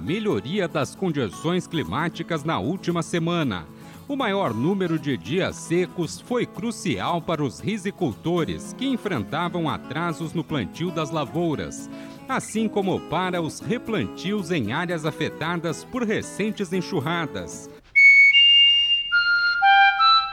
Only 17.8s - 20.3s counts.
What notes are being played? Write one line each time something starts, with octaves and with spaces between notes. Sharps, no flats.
C#7
F7
F6
G5
E6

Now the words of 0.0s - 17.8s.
melhoria das condições climáticas na última semana. O maior número de dias secos foi crucial para os risicultores, que enfrentavam atrasos no plantio das lavouras, assim como para os replantios em áreas afetadas por recentes enxurradas.